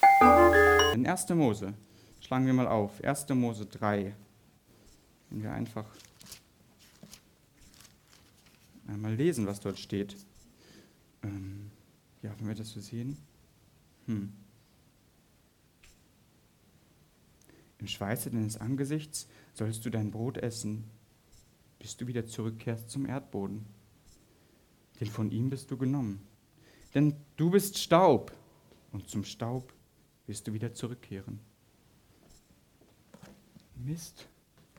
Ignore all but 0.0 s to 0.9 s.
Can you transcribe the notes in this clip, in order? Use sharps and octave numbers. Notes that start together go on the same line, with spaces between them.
G5 C7
E2 B3 D4 A4 D5
F4
G#4 G#6 A6
F#5
A4 C6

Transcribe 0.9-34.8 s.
In 1. Mose. Schlagen wir mal auf. 1. Mose 3. Wenn wir einfach einmal lesen, was dort steht. Ähm, ja, wenn wir das so sehen. Hm. Im Schweiße deines Angesichts sollst du dein Brot essen, bis du wieder zurückkehrst zum Erdboden. Denn von ihm bist du genommen. Denn du bist Staub und zum Staub wirst du wieder zurückkehren. Mist.